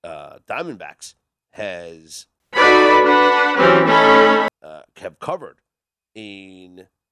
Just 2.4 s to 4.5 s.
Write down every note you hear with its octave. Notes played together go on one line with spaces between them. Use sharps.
D#4 F#4 A4 B4 D5 B5
D4 B4 F#5
E3 F#3 C4 C#4 G4 B4
A3 C#4 D#4 A4 B5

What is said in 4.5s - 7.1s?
uh, have covered in